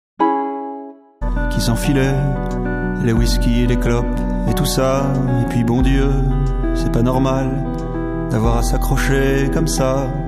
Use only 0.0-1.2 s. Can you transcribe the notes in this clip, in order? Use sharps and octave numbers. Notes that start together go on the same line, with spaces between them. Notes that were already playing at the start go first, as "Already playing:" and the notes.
C#4 E4 G#4 B5